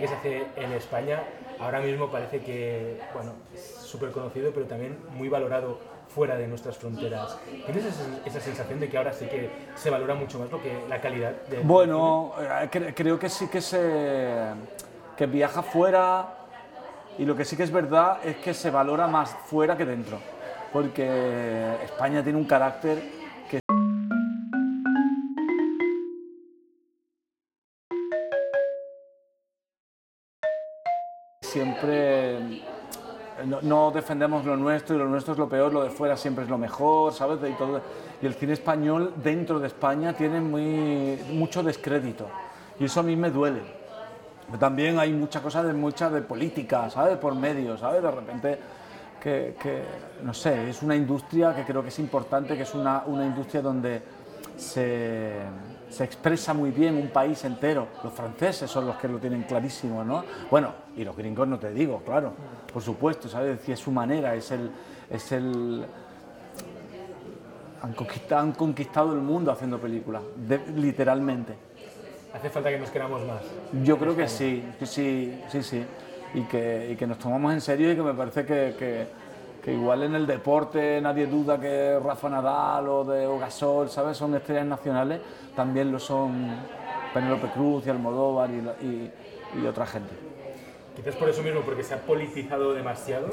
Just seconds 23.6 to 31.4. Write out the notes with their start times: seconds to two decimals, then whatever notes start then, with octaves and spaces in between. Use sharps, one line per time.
23.69 G#3
24.11 A#3
24.53 C4
24.86 C4
24.95 C#4
25.38 D#4
25.49 F4
25.59 D#4
25.80 F4
27.91 F4
28.12 D#5
28.32 C#5
28.54 C#5
30.43 D#5
30.86 F5